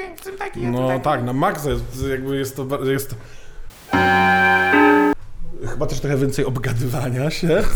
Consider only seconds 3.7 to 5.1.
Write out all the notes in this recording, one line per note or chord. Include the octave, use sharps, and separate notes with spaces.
F#2 G5
D4 G#4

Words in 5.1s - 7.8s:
Chyba też trochę więcej obgadywania się.